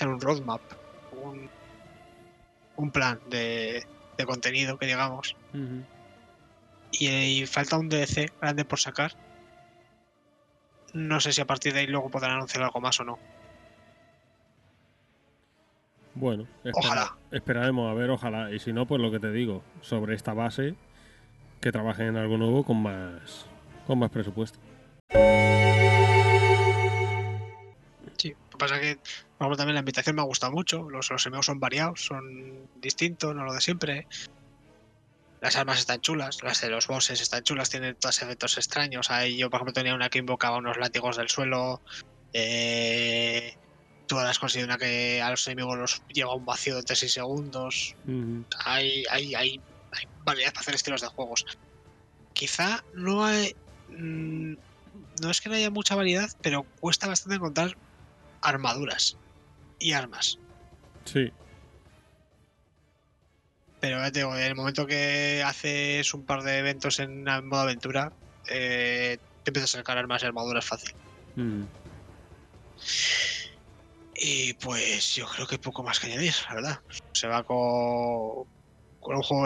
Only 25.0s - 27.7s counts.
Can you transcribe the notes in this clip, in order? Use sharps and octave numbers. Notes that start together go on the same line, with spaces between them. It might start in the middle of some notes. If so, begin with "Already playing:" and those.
G#2 G4 A4 C#5 F#5